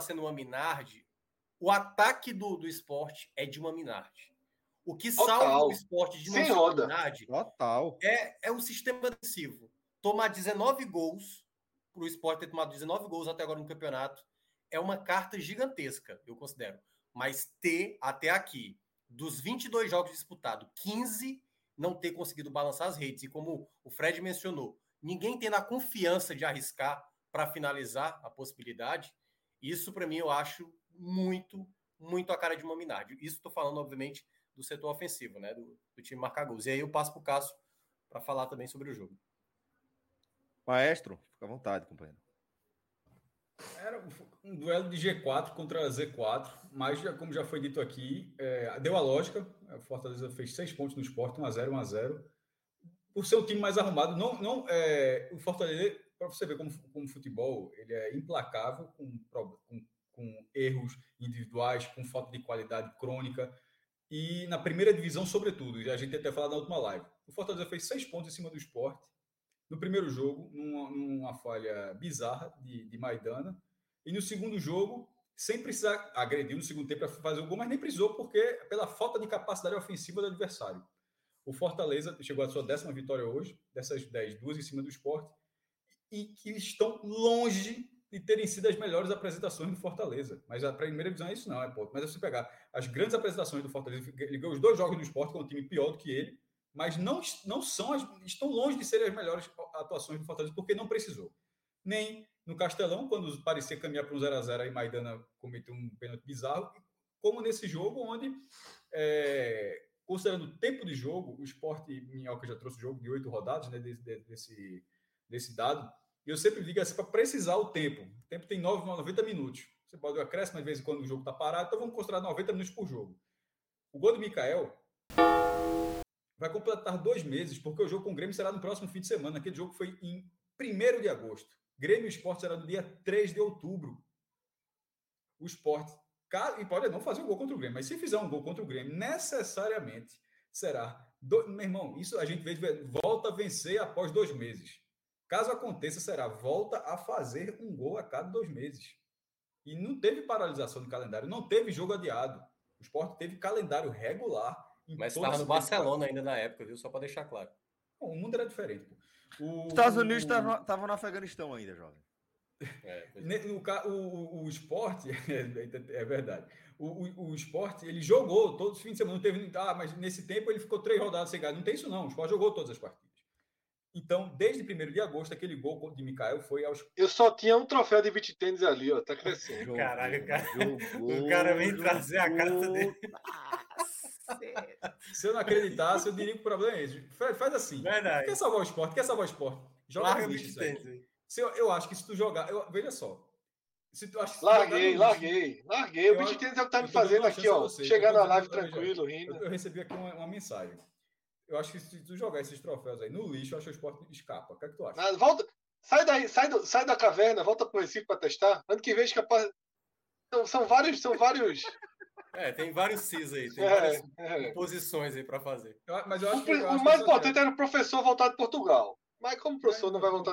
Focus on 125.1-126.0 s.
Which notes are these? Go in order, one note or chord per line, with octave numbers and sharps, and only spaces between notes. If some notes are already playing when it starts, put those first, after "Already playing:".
E4 G#4 B4 F5 G#5 D6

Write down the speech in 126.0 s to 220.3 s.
vai completar dois meses, porque o jogo com o Grêmio será no próximo fim de semana. Aquele jogo foi em 1 de agosto. Grêmio Esporte será no dia 3 de outubro. O esporte. E pode não fazer um gol contra o Grêmio, mas se fizer um gol contra o Grêmio, necessariamente será. Do... Meu irmão, isso a gente vê, volta a vencer após dois meses. Caso aconteça, será volta a fazer um gol a cada dois meses. E não teve paralisação de calendário, não teve jogo adiado. O esporte teve calendário regular. Mas estava no Barcelona ainda na época, viu? Só para deixar claro. Bom, o mundo era diferente. Os Estados Unidos estavam no Afeganistão ainda, jovem. É, o, o, o, esporte, é, é verdade. O, o, o, esporte, ele jogou todos os fins de semana. Não teve, ah, mas nesse tempo ele ficou três rodadas sem ganhar. Não tem isso, não. O esporte jogou todas as partidas. Então, desde 1 de agosto, aquele gol de Mikael foi aos. Eu só tinha um troféu de beat tênis ali, ó. Tá crescendo. Caralho, cara. Jogou, o cara vem jogou, trazer a carta dele. Se eu não acreditasse, eu diria que o problema é esse. Faz assim. Verdade. Quer salvar o esporte? Quer salvar o esporte? Joga Larga beat tênis. Se eu, eu acho que se tu jogar. Eu, veja só. Se tu, acho, larguei, larguei, larguei. O beat tênis é o que tá me fazendo aqui, ó. Chegar na live tranquilo, rindo. Eu, recebi aqui uma, uma mensagem eu acho que se tu jogar esses troféus aí no lixo, eu acho que o esporte escapa. O que é que tu acha? volta, sai daí, sai, do, sai da caverna, volta pro Recife para testar. Ano que vem, capaz. São, são vários, são vários. É, tem vários CIS aí, tem é, várias é. posições aí para fazer. Eu, mas eu acho que, o, mais importante era o professor voltar de Portugal. Mas como o professor é, não vai voltar